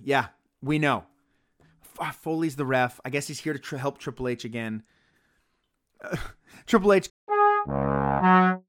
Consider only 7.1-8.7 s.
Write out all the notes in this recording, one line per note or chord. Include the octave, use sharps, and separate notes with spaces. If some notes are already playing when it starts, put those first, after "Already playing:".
G#4
C#2
F#3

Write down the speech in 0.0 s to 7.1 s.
Yeah, we know. Foley's the ref. I guess he's here to tr- help Triple H again. Uh, Triple H